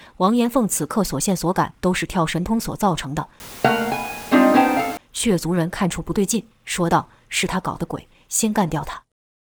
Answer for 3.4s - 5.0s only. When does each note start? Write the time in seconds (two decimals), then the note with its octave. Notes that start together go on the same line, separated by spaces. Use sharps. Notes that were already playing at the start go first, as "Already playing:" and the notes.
3.64 A3 A#3 A#4 F5 F#5
3.92 G#5
4.31 G3 G#3 C4 D4 D#4 F4
4.54 B3 C#4 D#4 C5 G5 A5
4.77 A4 F5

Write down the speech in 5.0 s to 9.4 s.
血族人看出不对劲，说道：“是他搞的鬼，先干掉他！”